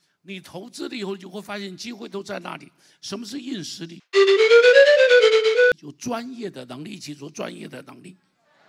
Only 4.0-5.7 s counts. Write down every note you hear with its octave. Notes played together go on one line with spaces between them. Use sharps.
G4
G4
A4
A#4
B4
C#5
D5
C5
B4
A4
A4
A4
B4